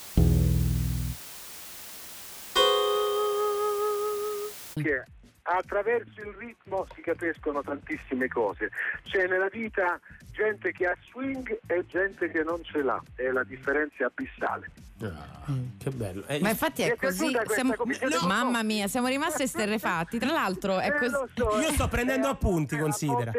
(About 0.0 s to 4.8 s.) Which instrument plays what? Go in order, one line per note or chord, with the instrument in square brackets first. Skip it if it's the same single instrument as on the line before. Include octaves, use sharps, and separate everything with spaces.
[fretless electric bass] B1 E2
[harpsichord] F#4 B4 C5 [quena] G#4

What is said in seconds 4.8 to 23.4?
perché attraverso il ritmo si capiscono tantissime cose. C'è nella vita gente che ha swing e gente che non ce l'ha, è la differenza abissale. Che bello. Eh, Ma infatti è così. siamo-? No. Mamma mia, siamo rimasti esterrefatti. Tra l'altro è Eh, così. so, Io sto eh, prendendo eh, appunti, a considera.